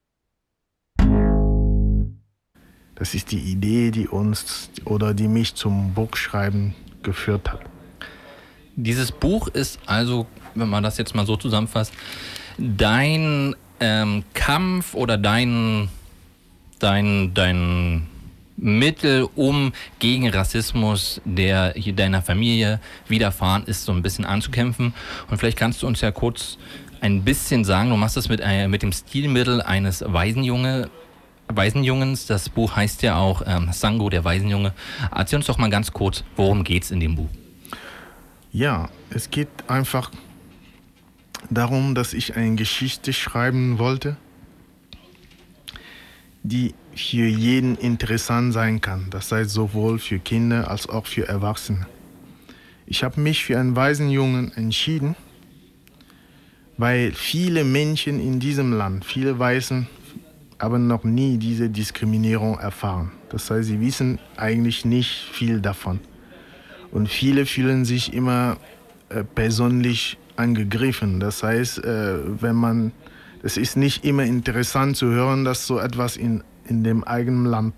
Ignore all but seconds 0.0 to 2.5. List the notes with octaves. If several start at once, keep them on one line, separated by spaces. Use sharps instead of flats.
G#1 G#3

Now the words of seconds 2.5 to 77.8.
Das ist die Idee, die uns oder die mich zum Buchschreiben geführt hat. Dieses Buch ist also, wenn man das jetzt mal so zusammenfasst, dein ähm, Kampf oder dein, dein, dein Mittel, um gegen Rassismus, der hier deiner Familie widerfahren ist, so ein bisschen anzukämpfen. Und vielleicht kannst du uns ja kurz ein bisschen sagen, du machst das mit, äh, mit dem Stilmittel eines Waisenjunge. Waisenjungens. Das Buch heißt ja auch ähm, Sango, der Waisenjunge. Erzähl uns doch mal ganz kurz, worum geht es in dem Buch? Ja, es geht einfach darum, dass ich eine Geschichte schreiben wollte, die für jeden interessant sein kann. Das heißt sowohl für Kinder als auch für Erwachsene. Ich habe mich für einen Waisenjungen entschieden, weil viele Menschen in diesem Land, viele Weißen, haben noch nie diese Diskriminierung erfahren. Das heißt, sie wissen eigentlich nicht viel davon. Und viele fühlen sich immer äh, persönlich angegriffen. Das heißt, äh, wenn man, es ist nicht immer interessant zu hören, dass so etwas in, in dem eigenen Land